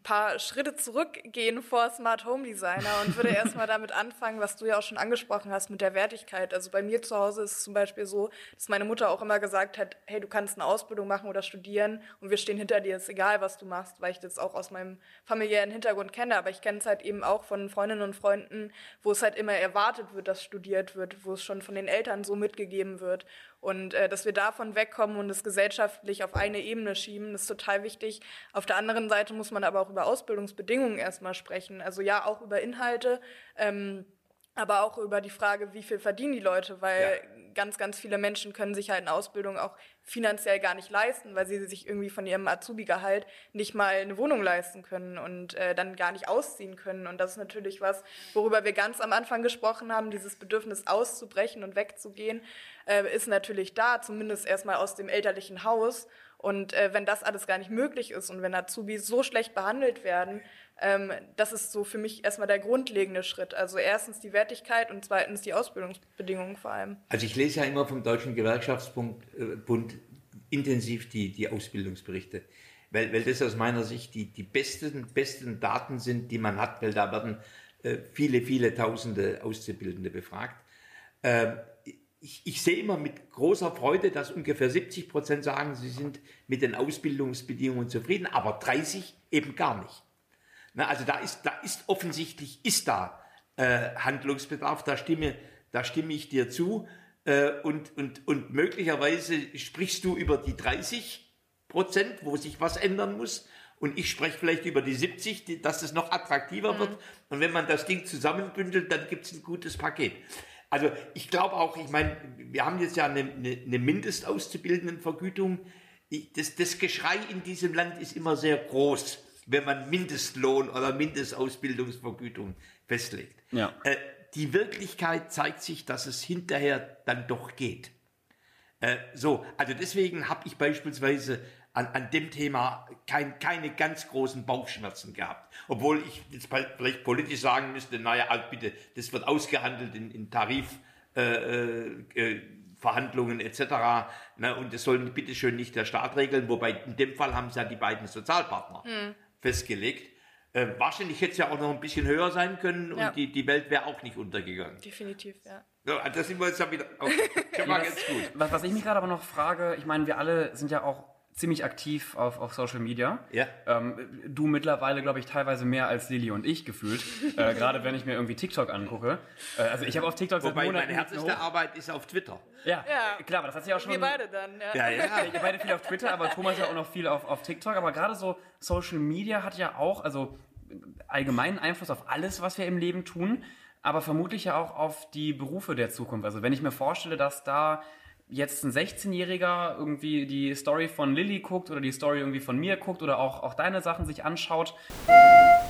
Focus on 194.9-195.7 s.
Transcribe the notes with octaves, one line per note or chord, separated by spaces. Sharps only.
F5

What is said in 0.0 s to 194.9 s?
paar Schritte zurückgehen vor Smart Home Designer und würde erstmal damit anfangen, was du ja auch schon angesprochen hast mit der Wertigkeit. Also bei mir zu Hause ist es zum Beispiel so, dass meine Mutter auch immer gesagt hat, hey, du kannst eine Ausbildung machen oder studieren und wir stehen hinter dir, ist egal, was du machst, weil ich das auch aus meinem familiären Hintergrund kenne. Aber ich kenne es halt eben auch von Freundinnen und Freunden, wo es halt immer erwartet wird, dass studiert wird, wo es schon von den Eltern so mitgegeben wird. Und äh, dass wir davon wegkommen und es gesellschaftlich auf eine Ebene schieben, ist total wichtig. Auf der anderen Seite muss man aber auch über Ausbildungsbedingungen erstmal sprechen. Also ja, auch über Inhalte. Ähm, aber auch über die Frage, wie viel verdienen die Leute, weil ja. ganz, ganz viele Menschen können sich halt eine Ausbildung auch finanziell gar nicht leisten, weil sie sich irgendwie von ihrem Azubi-Gehalt nicht mal eine Wohnung leisten können und äh, dann gar nicht ausziehen können. Und das ist natürlich was, worüber wir ganz am Anfang gesprochen haben, dieses Bedürfnis auszubrechen und wegzugehen, äh, ist natürlich da, zumindest erstmal aus dem elterlichen Haus. Und äh, wenn das alles gar nicht möglich ist und wenn Azubis so schlecht behandelt werden, ähm, das ist so für mich erstmal der grundlegende Schritt. Also erstens die Wertigkeit und zweitens die Ausbildungsbedingungen vor allem. Also ich lese ja immer vom Deutschen Gewerkschaftsbund äh, intensiv die, die Ausbildungsberichte, weil, weil das aus meiner Sicht die, die besten, besten Daten sind, die man hat, weil da werden äh, viele, viele Tausende Auszubildende befragt. Äh, ich, ich sehe immer mit großer Freude, dass ungefähr 70 Prozent sagen, sie sind mit den Ausbildungsbedingungen zufrieden, aber 30 eben gar nicht. Na, also da ist, da ist offensichtlich, ist da äh, Handlungsbedarf, da stimme, da stimme ich dir zu. Äh, und, und, und möglicherweise sprichst du über die 30 Prozent, wo sich was ändern muss. Und ich spreche vielleicht über die 70, die, dass es noch attraktiver mhm. wird. Und wenn man das Ding zusammenbündelt, dann gibt es ein gutes Paket. Also ich glaube auch, ich meine, wir haben jetzt ja eine, eine, eine Mindestauszubildendenvergütung. Das, das Geschrei in diesem Land ist immer sehr groß, wenn man Mindestlohn oder Mindestausbildungsvergütung festlegt. Ja. Äh, die Wirklichkeit zeigt sich, dass es hinterher dann doch geht. Äh, so, also deswegen habe ich beispielsweise an, an dem Thema kein, keine ganz großen Bauchschmerzen gehabt. Obwohl ich jetzt vielleicht politisch sagen müsste, naja, also bitte, das wird ausgehandelt in, in Tarif. Äh, äh, Verhandlungen etc. Ne, und das soll bitte schön nicht der Staat regeln, wobei in dem Fall haben es ja die beiden Sozialpartner hm. festgelegt. Äh, wahrscheinlich hätte es ja auch noch ein bisschen höher sein können und ja. die, die Welt wäre auch nicht untergegangen. Definitiv, ja. Ja, das sind wir jetzt ja wieder auch, schon mal ganz gut. Was, was ich mich gerade aber noch frage, ich meine, wir alle sind ja auch ziemlich aktiv auf, auf Social Media. Ja. Ähm, du mittlerweile, glaube ich, teilweise mehr als Lilly und ich gefühlt. äh, Gerade wenn ich mir irgendwie TikTok angucke. Äh, also ich habe auf TikTok Wobei seit Monaten... meine härteste Arbeit ist auf Twitter. Ja, ja, klar, aber das hat sich auch schon... Wir beide dann, ja. Ja, ja. Wir beide viel auf Twitter, aber Thomas ja auch noch viel auf, auf TikTok. Aber gerade so Social Media hat ja auch, also allgemeinen Einfluss auf alles, was wir im Leben tun aber vermutlich ja auch auf die Berufe der Zukunft. Also wenn ich mir vorstelle, dass da jetzt ein 16-Jähriger irgendwie die Story von Lilly guckt oder die Story irgendwie von mir guckt oder auch, auch deine Sachen sich anschaut,